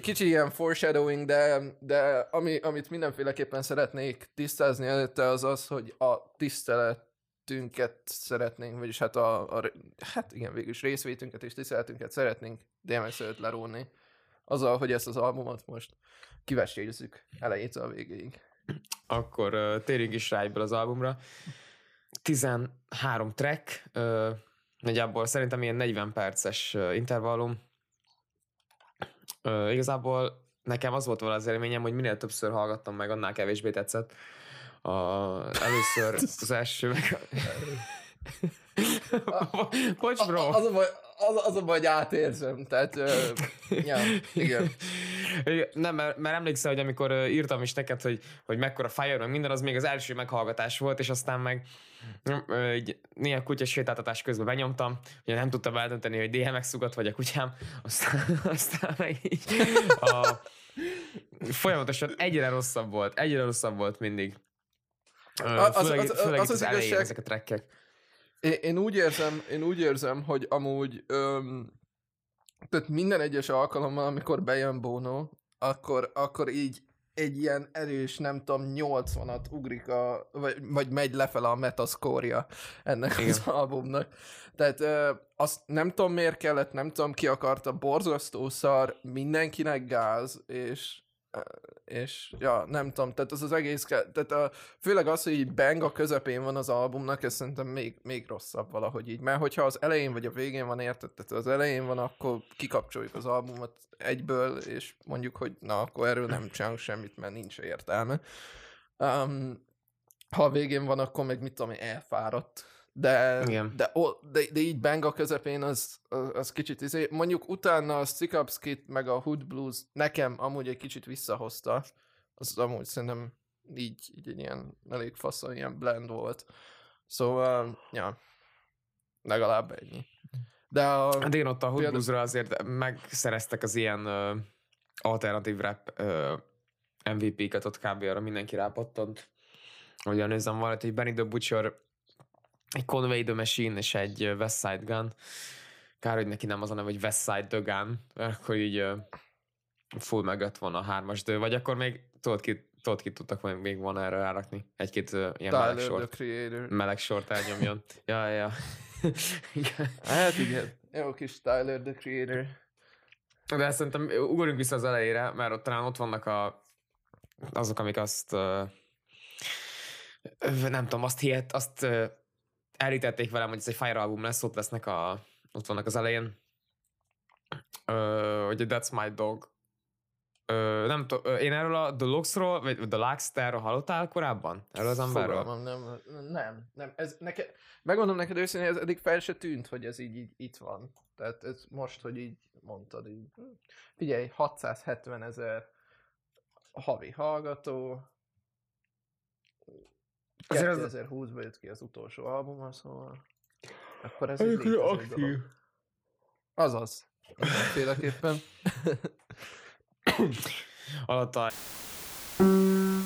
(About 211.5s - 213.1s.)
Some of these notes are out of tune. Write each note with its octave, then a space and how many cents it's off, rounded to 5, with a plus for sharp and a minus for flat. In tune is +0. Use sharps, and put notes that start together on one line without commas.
G3 -45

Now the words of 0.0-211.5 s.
kicsi ilyen foreshadowing, de, de ami, amit mindenféleképpen szeretnék tisztázni előtte az az, hogy a tisztelet tiszteletünket szeretnénk, vagyis hát a, a hát igen, végülis részvétünket és tiszteletünket szeretnénk DMX előtt leróni. Azzal, hogy ezt az albumot most kivesézzük elejétől a végéig. Akkor uh, térjünk is rá az albumra. 13 track, uh, nagyjából szerintem ilyen 40 perces uh, intervallum. Uh, igazából nekem az volt volna az élményem, hogy minél többször hallgattam meg, annál kevésbé tetszett. A, először az első meg... Bocs, bro. Az a baj, az, az a baj, hogy átérzem, tehát, uh, ja, igen. Nem, mert, mert emlékszel, hogy amikor írtam is neked, hogy, hogy mekkora fire, meg minden, az még az első meghallgatás volt, és aztán meg egy néha kutyas sétáltatás közben benyomtam, hogy nem tudtam eldönteni, hogy DMX ugat vagy a kutyám, aztán, aztán meg így a, folyamatosan egyre rosszabb volt, egyre rosszabb volt mindig. Az, főleg, az, az, főleg az, az, az igazság, ezek a trekkek. Én, én, úgy érzem, én úgy érzem, hogy amúgy öm, tehát minden egyes alkalommal, amikor bejön Bono, akkor, akkor így egy ilyen erős, nem tudom, 80-at ugrik, a, vagy, vagy megy lefele a metaszkória ennek Igen. az albumnak. Tehát ö, azt nem tudom miért kellett, nem tudom ki akarta, borzasztó szar, mindenkinek gáz, és és ja, nem tudom, tehát az az egész, tehát a, főleg az, hogy így bang a közepén van az albumnak, ez szerintem még, még rosszabb valahogy így, mert hogyha az elején vagy a végén van, érted, tehát az elején van, akkor kikapcsoljuk az albumot egyből, és mondjuk, hogy na, akkor erről nem csinálunk semmit, mert nincs értelme. Um, ha a végén van, akkor meg mit tudom elfáradt de, Igen. de, de, de, így bang a közepén az, az, kicsit izé, mondjuk utána a Stick meg a Hood Blues nekem amúgy egy kicsit visszahozta, az amúgy szerintem így, így egy ilyen elég faszon, ilyen blend volt. Szóval, ja, legalább ennyi. De a, hát igen, ott a Hood például... Bluesra azért megszereztek az ilyen uh, alternatív rap uh, MVP-ket ott kb. arra mindenki rápattant. Olyan nézem, van, hogy Benny the Butcher egy Conway the Machine és egy West Side Gun. Kár, hogy neki nem az a neve, hogy West Side the Gun, akkor így full megött volna a hármas dő, vagy akkor még tudod ki, tudod ki tudtak majd még volna erre rárakni. Egy-két ilyen meleg Tyler, the sort, meleg sort elnyomjon. ja, ja. Igen. Hát igen. Jó kis Tyler, the Creator. De szerintem ugorjunk vissza az elejére, mert ott talán ott vannak a, azok, amik azt ö, nem tudom, azt hihet, azt ö, elítették velem, hogy ez egy Fire album lesz, ott lesznek a, ott vannak az elején. Ö, hogy a That's My Dog. Ö, nem tudom, én erről a Deluxe-ról, vagy The Luxterről hallottál korábban? Erről az emberről? Fogalmam, nem, nem, nem. Ez neke, megmondom neked őszintén, ez eddig fel se tűnt, hogy ez így, így itt van. Tehát ez most, hogy így mondtad, így. Figyelj, 670 ezer havi hallgató. Azért az- 2020-ban jött ki az utolsó albuma, szóval akkor ez egy dolog. Azaz. Mindenféleképpen. alatta